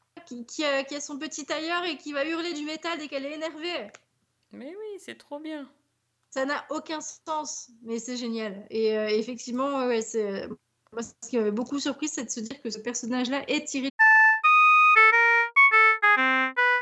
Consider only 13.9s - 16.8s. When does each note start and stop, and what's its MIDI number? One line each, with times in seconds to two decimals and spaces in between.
14.00 14.34 81
14.44 14.92 87
14.96 15.09 69
15.13 15.43 70
15.56 15.67 85
15.72 15.91 69
16.03 16.16 68
16.17 16.46 60
16.57 16.77 71